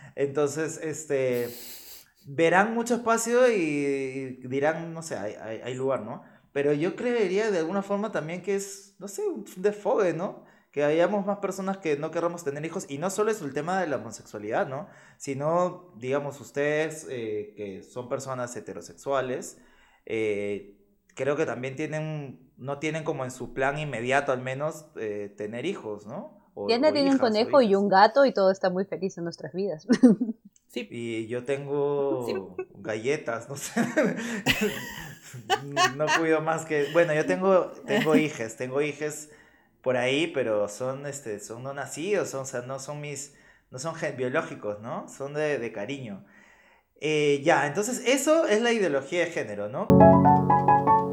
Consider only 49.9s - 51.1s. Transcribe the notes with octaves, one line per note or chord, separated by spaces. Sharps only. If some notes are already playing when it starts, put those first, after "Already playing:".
Already playing: F#2 C#3 F#3 A3
E5 G#5
B5
F#5 A5
G#5 B5
G#5 B5
A5 C#6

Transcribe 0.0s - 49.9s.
Entonces, este, verán mucho espacio y, dirán, no sé, hay lugar, ¿no? Pero yo creería de alguna forma también que es, no sé, un desfogue, ¿no? Que hayamos más personas que no querramos tener hijos. Y no solo es el tema de la homosexualidad, ¿no? Sino, digamos, ustedes eh, que son personas heterosexuales, eh, creo que también tienen, no tienen como en su plan inmediato al menos eh, tener hijos, ¿no? O- Diana o tiene un hijas conejo y un gato y todo está muy feliz en nuestras vidas. Sí. Y yo tengo Sí. galletas, no sé. no cuido más que. Bueno, yo tengo, tengo hijes, tengo hijes por ahí, pero son este, son no nacidos, son, o sea, no son mis. No son biológicos, ¿no? Son de, de cariño. Eh, ya, entonces eso es la ideología de género, ¿no?